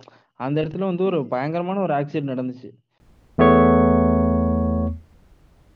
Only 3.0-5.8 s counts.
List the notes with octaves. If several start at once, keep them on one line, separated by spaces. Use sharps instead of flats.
E2 A3 B3 C#5 C#6